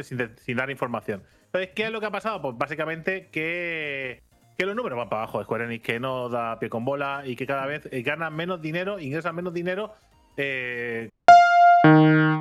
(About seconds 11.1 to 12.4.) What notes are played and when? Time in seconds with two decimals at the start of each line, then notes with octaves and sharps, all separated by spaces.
11.28 F5
11.84 D#3